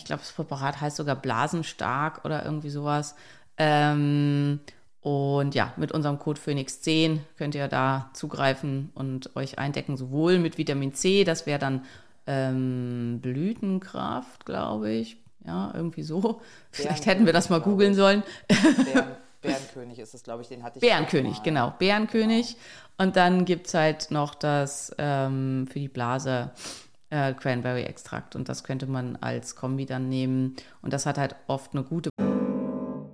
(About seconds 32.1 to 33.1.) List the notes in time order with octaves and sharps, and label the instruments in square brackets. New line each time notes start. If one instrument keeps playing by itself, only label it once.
[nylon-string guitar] D#2 D3 G3 G#3 B3 C4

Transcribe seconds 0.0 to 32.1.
ich glaube, das Präparat heißt sogar Blasenstark oder irgendwie sowas. Ähm, und ja, mit unserem Code Phoenix 10 könnt ihr da zugreifen und euch eindecken, sowohl mit Vitamin C, das wäre dann ähm, Blütenkraft, glaube ich, ja, irgendwie so. Vielleicht hätten wir das mal googeln sollen. Bären, Bärenkönig ist es, glaube ich, den hatte ich. Bärenkönig, genau. Bärenkönig. Genau. Und dann gibt es halt noch das ähm, für die Blase äh, Cranberry-Extrakt. Und das könnte man als Kombi dann nehmen. Und das hat halt oft eine gute